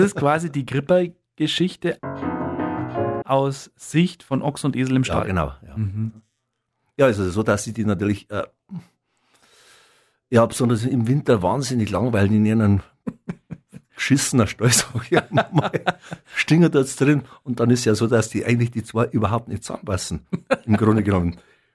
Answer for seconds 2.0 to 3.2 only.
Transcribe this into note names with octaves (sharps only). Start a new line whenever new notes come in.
F#1
F2 F3 B3 D#4
F#1
F2 F3 B3 D#4
B1
A#2 G#3 C#4 F4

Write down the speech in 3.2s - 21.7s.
aus Sicht von Ochs und Esel im Ja, Stall. genau. Ja. Mhm. ja, also so, dass ich die natürlich, äh, ja, besonders im Winter wahnsinnig langweilig in ihren geschissener Stall, sag ich mal, stingen da drin. Und dann ist ja so, dass die eigentlich die zwei überhaupt nicht zusammenpassen, im Grunde genommen.